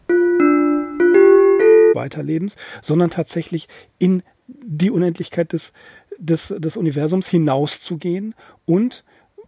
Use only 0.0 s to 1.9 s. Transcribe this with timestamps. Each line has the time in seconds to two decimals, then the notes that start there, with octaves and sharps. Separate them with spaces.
0.09 F4
0.40 D4
1.00 F4
1.14 G4
1.59 F4 A4